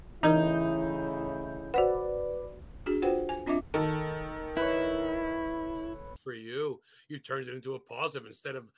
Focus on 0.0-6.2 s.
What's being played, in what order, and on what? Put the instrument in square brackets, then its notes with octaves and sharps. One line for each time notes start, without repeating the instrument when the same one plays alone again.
[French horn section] A2 C#3 E4 [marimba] E3 A#4 [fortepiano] D#4 [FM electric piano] G6
[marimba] F#4 C5 F#5 [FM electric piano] B4 D5
[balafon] D4 F#4 G#4
F4 F#4 B4 C5 F#5 G5
G#5
C4 D4 F4 D#5 E5 D6
[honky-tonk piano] D#3 [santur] A4
[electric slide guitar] E4 [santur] B4 C#5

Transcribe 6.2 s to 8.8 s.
for you. You turned it into a positive instead of.